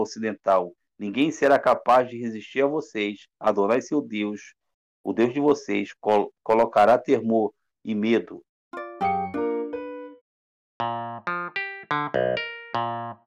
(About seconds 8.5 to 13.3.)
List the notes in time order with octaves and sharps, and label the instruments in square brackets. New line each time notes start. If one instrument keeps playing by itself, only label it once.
[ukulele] F4 D5
[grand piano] F#2 G5 C#7 [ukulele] G4 G#4 F5
[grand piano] A#3 F4 A#4 [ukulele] D4
[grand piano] B4
[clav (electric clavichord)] A#2
F3
G4
D3
B1
A#4
A#2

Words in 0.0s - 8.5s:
ocidental. Ninguém será capaz de resistir a vocês. Adorai seu Deus, o Deus de vocês, col colocará temor e medo